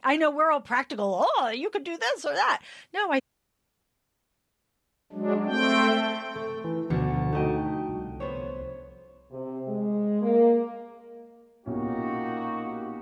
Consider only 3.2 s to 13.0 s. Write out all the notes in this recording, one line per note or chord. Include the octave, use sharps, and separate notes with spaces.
F#3 G#3 D4
A3 C4 G5
A3
E3
D2 B2 F3 C#7
A3 D#4 F#4 D#5 G5
C2
B3 C5 C#5
C3
G#3
A#3
B1 A#2 A#3 C#4 D#4 F#4 G4